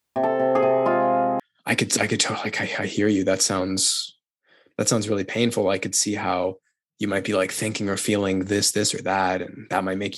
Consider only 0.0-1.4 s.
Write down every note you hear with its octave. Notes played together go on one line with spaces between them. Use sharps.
C3
A4
C3
G#4
C3
G#3 F4